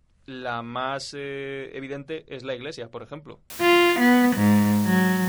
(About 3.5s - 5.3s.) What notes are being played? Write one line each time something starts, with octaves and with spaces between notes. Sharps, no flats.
F4
B3
G#2
F#3